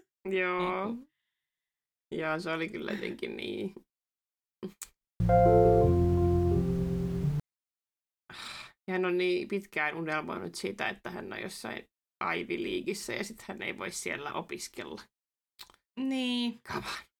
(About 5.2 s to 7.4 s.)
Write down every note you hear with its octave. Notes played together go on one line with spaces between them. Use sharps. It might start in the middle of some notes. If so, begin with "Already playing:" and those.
Already playing: A1 A2 F3
C5 F5
F4 A4
G4
G1 F2 C3 F3 F4
F4
C2 C3 F3 G4
D3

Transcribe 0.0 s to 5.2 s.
Joo. Niin Joo, se oli kyllä jotenkin niin...